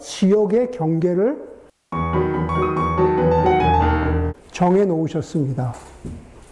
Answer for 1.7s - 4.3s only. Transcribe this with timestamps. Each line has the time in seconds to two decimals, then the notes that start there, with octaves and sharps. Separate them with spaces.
1.92 E2 C#6
2.13 D#3 F#3 B5
2.34 E2 B5
2.49 C#6
2.55 D#3 F#3
2.62 D#6
2.76 E2 C#6
2.97 D#3 F#3 A5
3.18 E2 B4
3.31 A5
3.38 D#3
3.43 F#3 F#5
3.59 E1 G#5
3.74 A5
3.80 D#2 D#3
4.02 E1